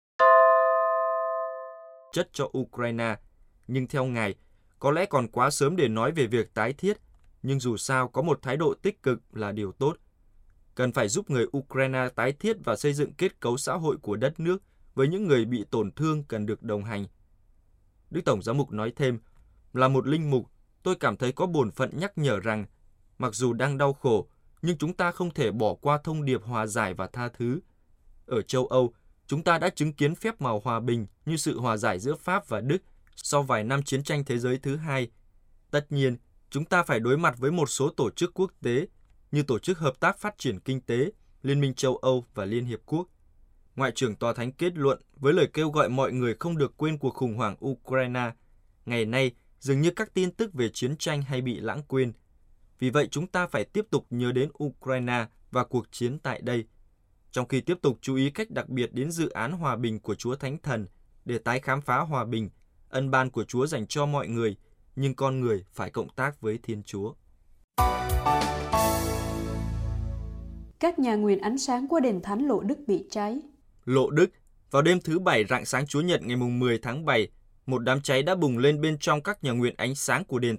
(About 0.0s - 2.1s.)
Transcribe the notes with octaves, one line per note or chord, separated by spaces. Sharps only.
C5 E5 C6 D#6 A6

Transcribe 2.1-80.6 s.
chất cho Ukraine, nhưng theo ngài, có lẽ còn quá sớm để nói về việc tái thiết, nhưng dù sao có một thái độ tích cực là điều tốt. Cần phải giúp người Ukraine tái thiết và xây dựng kết cấu xã hội của đất nước với những người bị tổn thương cần được đồng hành. Đức Tổng giám mục nói thêm, là một linh mục, tôi cảm thấy có bổn phận nhắc nhở rằng, mặc dù đang đau khổ, nhưng chúng ta không thể bỏ qua thông điệp hòa giải và tha thứ. Ở châu Âu, chúng ta đã chứng kiến phép màu hòa bình như sự hòa giải giữa Pháp và Đức sau vài năm chiến tranh thế giới thứ hai. Tất nhiên, chúng ta phải đối mặt với một số tổ chức quốc tế như Tổ chức Hợp tác Phát triển Kinh tế, Liên minh châu Âu và Liên Hiệp Quốc. Ngoại trưởng Tòa Thánh kết luận với lời kêu gọi mọi người không được quên cuộc khủng hoảng Ukraine. Ngày nay, dường như các tin tức về chiến tranh hay bị lãng quên. Vì vậy chúng ta phải tiếp tục nhớ đến Ukraine và cuộc chiến tại đây, trong khi tiếp tục chú ý cách đặc biệt đến dự án hòa bình của Chúa Thánh Thần để tái khám phá hòa bình, ân ban của Chúa dành cho mọi người, nhưng con người phải cộng tác với Thiên Chúa. Các nhà nguyện ánh sáng của đền thánh Lộ Đức bị cháy. Lộ Đức, vào đêm thứ Bảy rạng sáng Chúa Nhật ngày 10 tháng 7, một đám cháy đã bùng lên bên trong các nhà nguyện ánh sáng của đền